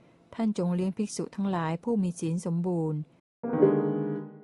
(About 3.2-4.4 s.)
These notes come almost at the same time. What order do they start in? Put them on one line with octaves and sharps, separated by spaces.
A#3 B3 D#3 D3 G#3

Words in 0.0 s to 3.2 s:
ท่านจงเลี้ยงภิกษุทั้งหลายผู้มีศีลสมบูรณ์